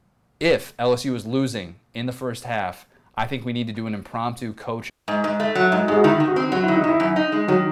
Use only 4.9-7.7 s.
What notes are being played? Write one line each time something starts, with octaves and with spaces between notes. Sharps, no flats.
G#2
G#2
A3
F#3
G#2
G#2 G#4
F#4
D#3 E4
D#3
F#4
C4
F#3 F#4
D#3 E4
D#4
D#3 E4
F#2
D#4
G#3
D#3 F#3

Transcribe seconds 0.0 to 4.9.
If LSU is losing in the first half, I think we need to do an impromptu Coach